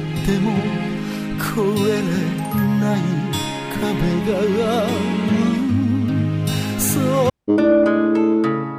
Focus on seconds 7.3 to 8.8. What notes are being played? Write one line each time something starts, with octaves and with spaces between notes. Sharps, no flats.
G#2
A2 D4
G#3
A4
C#3